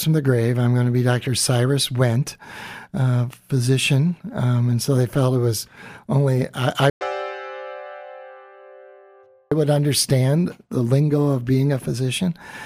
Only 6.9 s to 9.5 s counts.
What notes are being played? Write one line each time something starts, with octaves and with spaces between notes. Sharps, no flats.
G4 C5 D5 F#5 G#5 E6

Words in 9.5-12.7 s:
would understand the lingo of being a physician.